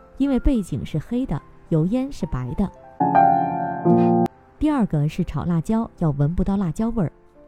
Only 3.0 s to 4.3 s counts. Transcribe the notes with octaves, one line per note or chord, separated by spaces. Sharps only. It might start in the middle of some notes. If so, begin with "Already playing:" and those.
Already playing: C#3 F3 F#5 G#5 A5
F5 G5
A#2 F3